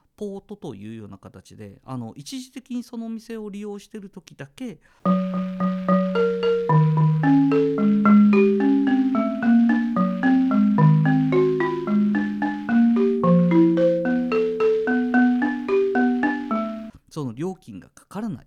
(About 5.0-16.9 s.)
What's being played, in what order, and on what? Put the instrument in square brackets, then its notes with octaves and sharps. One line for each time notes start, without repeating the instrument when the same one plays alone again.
[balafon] F#3
F#3
F#3
F#3
A#4
A#4
D#3
D#3
C#4
A4
G#3
G#3
G4
C#4
C4
A3
A#3
D4
F#3
C4
G#3
D#3
C4
F#4
F4
G#3
D4
D4
A#3
G4
F3
E4
C5
B3
A4
A4
B3
B3
D4
G4
B3
D4
A3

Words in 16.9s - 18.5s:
その料金がかからない。